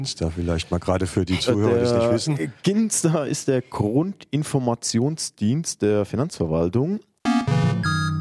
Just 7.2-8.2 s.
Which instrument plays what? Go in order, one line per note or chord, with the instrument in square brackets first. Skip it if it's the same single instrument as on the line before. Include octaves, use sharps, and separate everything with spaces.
[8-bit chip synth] A#3 B3 C#4
[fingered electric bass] A#2 [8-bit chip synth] C#3 E3
[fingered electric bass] A2 F3 A3
[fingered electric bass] F#2 D#3 [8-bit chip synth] D#6 F6 G#6